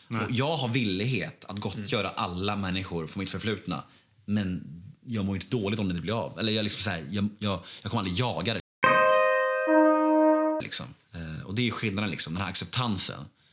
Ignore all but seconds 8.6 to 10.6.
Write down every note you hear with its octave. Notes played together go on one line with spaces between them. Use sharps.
C5 D#5
D#4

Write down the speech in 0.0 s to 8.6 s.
Jag har villighet att gottgöra alla människor för mitt förflutna. Men jag mår inte dåligt om det inte blir av. Eller jag, liksom så här, jag, jag, jag kommer aldrig jaga det.